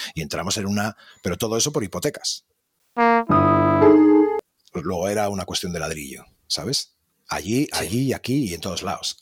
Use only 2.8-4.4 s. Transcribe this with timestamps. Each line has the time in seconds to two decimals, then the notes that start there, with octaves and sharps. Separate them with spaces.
2.98 A#3
3.29 G1 E4 D#6
3.81 D#4 G#4 A4